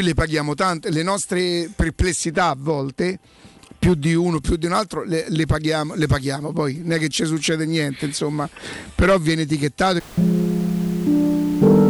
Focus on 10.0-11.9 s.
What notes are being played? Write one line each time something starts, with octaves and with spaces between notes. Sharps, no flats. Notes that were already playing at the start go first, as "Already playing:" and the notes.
F3 G#3
D4
D#3 G3 B3 A4 A#4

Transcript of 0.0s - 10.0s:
le paghiamo tanto, le nostre perplessità a volte più di uno, più di un altro, le, le paghiamo, le paghiamo, poi non è che ci succede niente, insomma, però vieni etichettato,